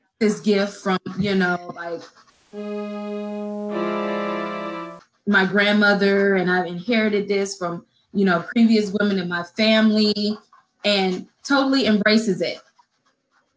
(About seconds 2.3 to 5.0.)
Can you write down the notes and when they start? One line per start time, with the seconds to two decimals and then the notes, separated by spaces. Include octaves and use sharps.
2.55 G#3 G#4
3.72 F3 E4 D5